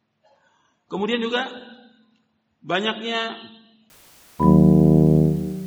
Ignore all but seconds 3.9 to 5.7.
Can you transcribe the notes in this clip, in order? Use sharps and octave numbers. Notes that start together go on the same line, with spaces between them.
D#2 F#3 B5